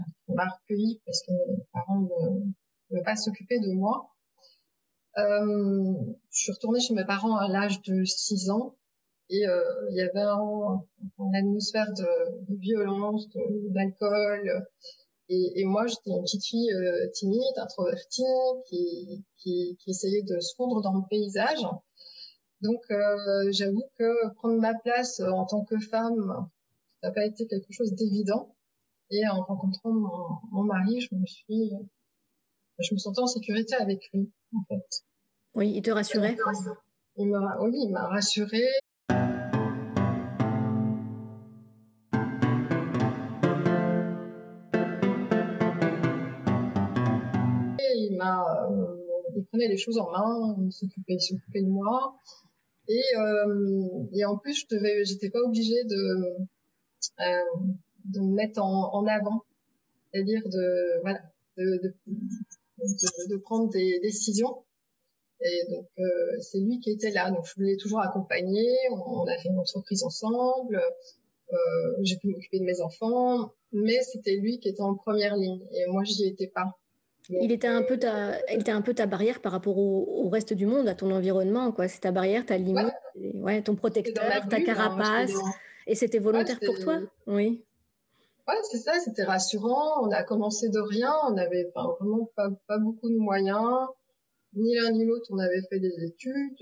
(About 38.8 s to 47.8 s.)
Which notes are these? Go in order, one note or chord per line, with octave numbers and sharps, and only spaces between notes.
G2 B2
A2 C3
G2 B2
A2 C3
A2 C3
B2 D3
C3 E3
B2
A2 C3
D3 F3
F3 A3
F3 A3
G3 B3
F3 A3
F3 A3
E3 G3
C3 E3
G2 B2
G2
B2
A2
G2 B2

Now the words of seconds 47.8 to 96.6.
Il m'a, euh, il prenait les choses en main. Il s'occupait, s'occupait de moi. Et, euh, et en plus, je devais, j'étais pas obligée de, euh, de me mettre en, en avant. C'est-à-dire de, voilà, de, de, de, prendre des décisions. Et donc c'est lui qui était là. Donc je l'ai toujours accompagné. On, a fait une entreprise ensemble. J'ai pu m'occuper de mes enfants, mais c'était lui qui était en première ligne et moi j'y étais pas. il était un peu ta, il était un peu ta barrière par rapport au, reste du monde, à ton environnement, quoi. C'est ta barrière, ta limite, ouais, ton protecteur, ta hein, carapace. Et c'était volontaire pour toi, oui. Ouais, c'est ça, c'était rassurant. On a commencé de rien, on n'avait vraiment pas, pas beaucoup de moyens. Ni l'un ni l'autre, on avait fait des études.